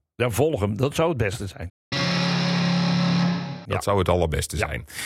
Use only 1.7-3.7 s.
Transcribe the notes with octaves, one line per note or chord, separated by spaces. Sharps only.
C#3 F3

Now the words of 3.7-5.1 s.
Ja. Dat zou het allerbeste zijn.